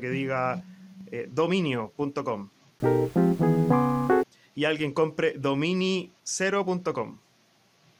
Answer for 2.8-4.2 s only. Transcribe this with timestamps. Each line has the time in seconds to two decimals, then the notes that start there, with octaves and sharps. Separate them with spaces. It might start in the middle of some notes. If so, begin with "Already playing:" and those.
2.82 B2 D#4 G4 A4 A#4
3.16 F3 G#3 C4 F4 G4
3.39 D#3 E3 B3 G#4
3.69 C#3 B3 G#5 C6 D6
4.09 C4 F#4 G#4 A4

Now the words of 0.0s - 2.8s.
que diga eh, dominio.com